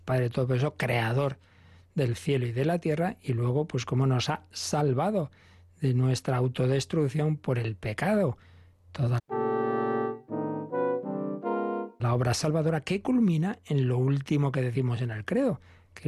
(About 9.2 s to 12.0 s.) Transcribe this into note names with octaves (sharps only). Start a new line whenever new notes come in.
A#2 C#3 A3 G4 A4
A2 D#3 B3 C4 D4 D#4
B2 F3 C#4 F#4 B4
D3 E3 G3 C4 D4
G#3 B3 C#4 F4 A#4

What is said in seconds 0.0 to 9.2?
Padre todo eso, creador del cielo y de la tierra, y luego pues cómo nos ha salvado de nuestra autodestrucción por el pecado. Toda